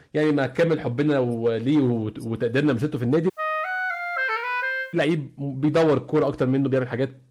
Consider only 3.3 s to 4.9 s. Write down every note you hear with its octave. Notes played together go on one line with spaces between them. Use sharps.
D#5
F#5
F5
C5
A4
A#4
B4
C5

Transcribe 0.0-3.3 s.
يعني ما كمل حبنا ليه وتقديرنا مسيرته في النادي.